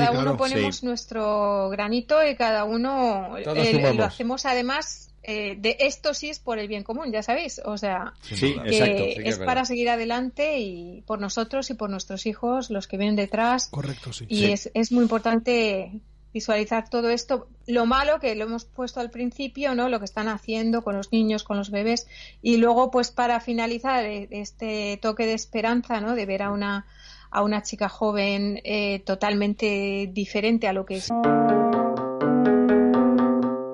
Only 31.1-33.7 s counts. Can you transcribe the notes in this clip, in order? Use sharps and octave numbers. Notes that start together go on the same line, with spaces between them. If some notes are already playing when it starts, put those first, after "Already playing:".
Already playing: A#3
D3
G#3
C3
C3
D3 B3
G#3
G#3
C3
C3
C3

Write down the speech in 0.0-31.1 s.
cada Sí, uno claro. ponemos Sí. nuestro granito y cada uno eh, lo hacemos además eh, de esto sí es por el bien común, ya sabéis, o sea, Sí, que exacto. sí que es para seguir adelante y por nosotros y por nuestros hijos, los que vienen detrás, Correcto, sí. y Sí. es, es muy importante visualizar todo esto. Lo malo que lo hemos puesto al principio, ¿no? Lo que están haciendo con los niños, con los bebés. Y luego, pues para finalizar, eh, este toque de esperanza, ¿no? De ver a una a una chica joven eh, totalmente diferente a lo que Sí.